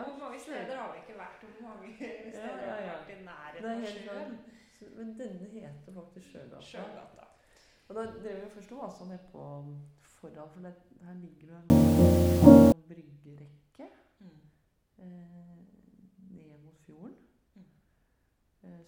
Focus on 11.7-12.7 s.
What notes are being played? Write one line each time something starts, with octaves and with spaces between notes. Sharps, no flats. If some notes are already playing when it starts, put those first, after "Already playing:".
Already playing: F2 D#3 A#3 C#4
F2
D#3 A#3 C#4